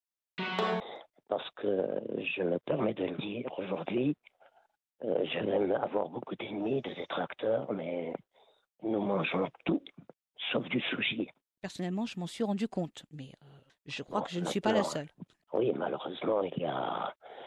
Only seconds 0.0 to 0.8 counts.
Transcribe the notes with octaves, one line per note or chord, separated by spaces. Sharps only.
F#3
A3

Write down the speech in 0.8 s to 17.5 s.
Parce que je me permets de le dire aujourd'hui, euh, je vais avoir beaucoup d'ennemis, de détracteurs, mais nous mangeons tout, sauf du sushi. Personnellement, je m'en suis rendu compte, mais je crois que je ne suis pas la seule. Oui, malheureusement, il y a,